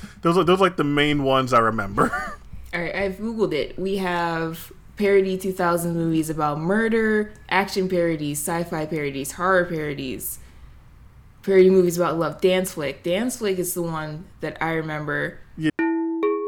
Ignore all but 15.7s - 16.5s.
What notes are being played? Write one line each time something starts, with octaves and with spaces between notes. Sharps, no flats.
E4
G#4